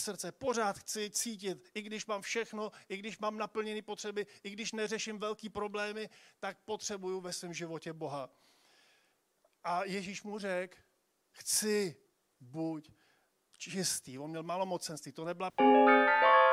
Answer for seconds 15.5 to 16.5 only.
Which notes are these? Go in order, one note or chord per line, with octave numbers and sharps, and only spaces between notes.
C4 G#4 C5 G#5
D5
D#6 F6 G6 A6 C#7
A5 F6 A6 B6
C5 E5 C6 C#6
D#6 G#6